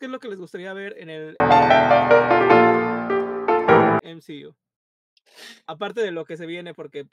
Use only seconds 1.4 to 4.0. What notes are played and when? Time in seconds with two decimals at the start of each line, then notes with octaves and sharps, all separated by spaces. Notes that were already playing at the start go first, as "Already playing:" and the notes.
Already playing: E1 E2 D3
1.51 F5 A5
1.62 A5
1.70 E5 G5
1.91 D5 F5
2.11 A#4 D5
2.30 F4 A4
2.41 G4
2.50 A#1 A#2 F4 A4
3.10 G4
3.48 F4 A4
3.68 A#1 A2 E3 G4 A#4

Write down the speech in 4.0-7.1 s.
MCU? Aparte de lo que se viene, porque